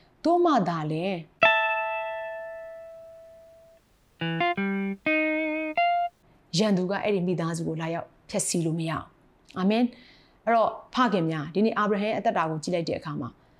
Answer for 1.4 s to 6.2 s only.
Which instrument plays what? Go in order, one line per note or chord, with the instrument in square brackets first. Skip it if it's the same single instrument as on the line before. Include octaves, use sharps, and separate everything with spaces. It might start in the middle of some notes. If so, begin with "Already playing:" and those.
[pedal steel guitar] E5 A5
[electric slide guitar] E3
F4
G3
D#4
F5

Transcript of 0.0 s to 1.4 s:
သို့မှသာလဲ